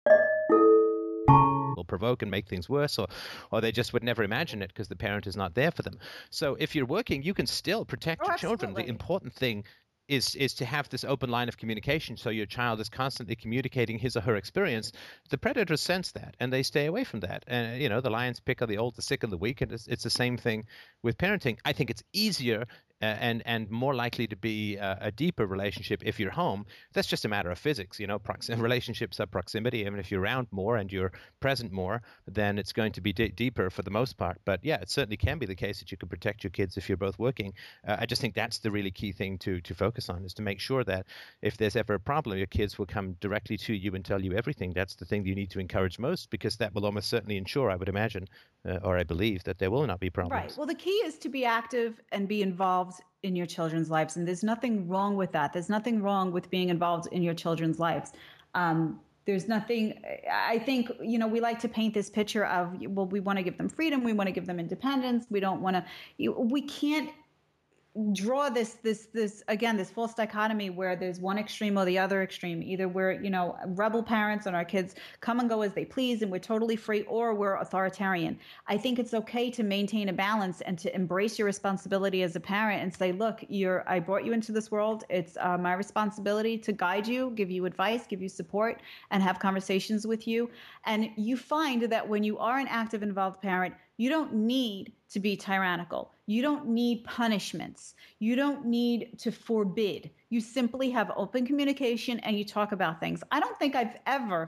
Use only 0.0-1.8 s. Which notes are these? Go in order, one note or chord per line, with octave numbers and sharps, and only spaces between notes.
D5 D#5
E4 A4
C#3 A5 A#5 C#6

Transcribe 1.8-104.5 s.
will provoke and make things worse, or or they just would never imagine it because the parent is not there for them. So if you're working, you can still protect oh, your children. The important thing is is to have this open line of communication so your child is constantly communicating his or her experience. The predators sense that and they stay away from that. And you know the lions pick on the old the sick and the weak and it's, it's the same thing with parenting. I think it's easier and and more likely to be a, a, deeper relationship if you're home. That's just a matter of physics, you know. Relationships are proximity. I mean, if you're around more and you're present more, then it's going to be d- deeper for the most part. But yeah, it certainly can be the case that you can protect your kids if you're both working. Uh, I just think that's the really key thing to to focus on is to make sure that if there's ever a problem, your kids will come directly to you and tell you everything. That's the thing you need to encourage most because that will almost certainly ensure, I would imagine, uh, or I believe, that there will not be problems. Right. Well, the key is to be active and be involved in your children's lives. And there's nothing wrong with that. There's nothing wrong with being involved in your children's lives. Um, there's nothing, I think, you know, we like to paint this picture of, well, we want to give them freedom, we want to give them independence, we don't want to, we can't draw this this this again this false dichotomy where there's one extreme or the other extreme. Either we're you know rebel parents and our kids come and go as they please and we're totally free or we're authoritarian. I think it's okay to maintain a balance and to embrace your responsibility as a parent and say look you're i brought you into this world. It's uh, my responsibility to guide you give you advice give you support and have conversations with you. And you find that when you are an active involved parent you don't need to be tyrannical. You don't need punishments. You don't need to forbid. You simply have open communication and you talk about things. I don't think I've ever